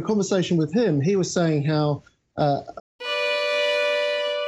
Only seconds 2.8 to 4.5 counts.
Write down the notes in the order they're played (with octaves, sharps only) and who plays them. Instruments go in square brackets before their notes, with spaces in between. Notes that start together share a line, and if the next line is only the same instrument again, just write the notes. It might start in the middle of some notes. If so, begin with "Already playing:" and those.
[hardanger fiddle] B4 D5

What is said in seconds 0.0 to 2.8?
conversation with him, he was saying how uh,